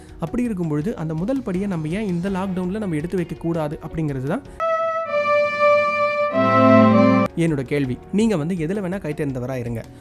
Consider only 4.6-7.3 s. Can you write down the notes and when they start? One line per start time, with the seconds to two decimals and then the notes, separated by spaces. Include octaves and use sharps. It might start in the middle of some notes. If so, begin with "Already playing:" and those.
Already playing: E5
5.09 D5
6.33 A2 G3 C4 E5
6.95 D5